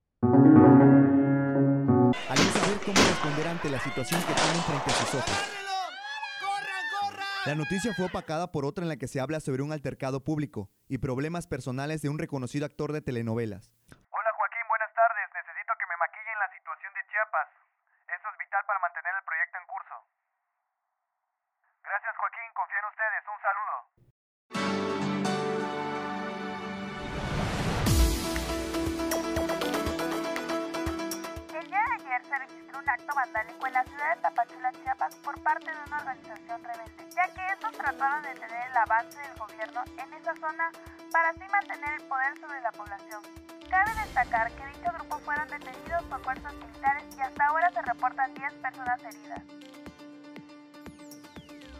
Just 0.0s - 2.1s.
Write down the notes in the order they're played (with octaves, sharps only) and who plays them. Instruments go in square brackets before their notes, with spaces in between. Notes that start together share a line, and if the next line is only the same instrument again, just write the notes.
[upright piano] B2
C#3
D#3
B2
C#3
C#3
C#3
B2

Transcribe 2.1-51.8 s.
al no saber cómo responder ante la situación que tienen frente a sus ojos. La noticia fue opacada por otra en la que se habla sobre un altercado público y problemas personales de un reconocido actor de telenovelas. Se registró un acto vandálico en la ciudad de Tapachula, Chiapas, por parte de una organización rebelde, ya que estos trataron de detener el avance del gobierno en esa zona para así mantener el poder sobre la población. Cabe destacar que dicho grupo fueron detenidos por fuerzas militares y hasta ahora se reportan 10 personas heridas.